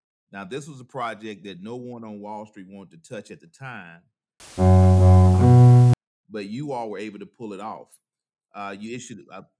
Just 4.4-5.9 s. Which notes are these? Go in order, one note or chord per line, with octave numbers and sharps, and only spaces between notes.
F#2
F#2
B2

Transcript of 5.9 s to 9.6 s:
but you all were able to pull it off. Uh, you issued, I,